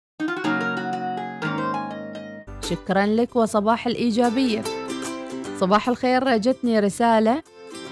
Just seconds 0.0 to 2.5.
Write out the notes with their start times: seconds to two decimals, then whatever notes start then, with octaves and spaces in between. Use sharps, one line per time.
0.20 D#4
0.28 F4
0.36 F#4
0.44 C#3 F#3 A#3 D#4 G#4
0.61 A#4
0.77 F#4
0.93 F#4
1.17 G#4
1.42 G#2 D#3 A#3 C#4 A#4
1.58 C5
1.74 G#5
1.91 D#5
2.15 D#5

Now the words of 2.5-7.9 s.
شكرا لك وصباح الإيجابية. صباح الخير. جتني رسالة.